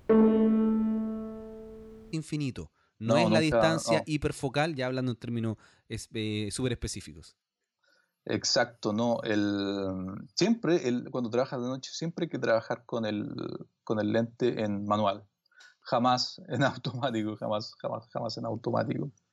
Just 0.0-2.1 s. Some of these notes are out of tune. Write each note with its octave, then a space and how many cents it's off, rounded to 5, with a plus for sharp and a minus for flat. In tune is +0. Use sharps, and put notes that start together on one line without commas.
A3 +0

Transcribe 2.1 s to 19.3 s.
infinito. No, es la distancia hiperfocal, ya hablando en términos eh, súper específicos. Exacto, no. El, siempre, el, cuando trabajas de noche, siempre hay que trabajar con el, con el lente en manual. Jamás en automático, jamás, jamás, jamás en automático.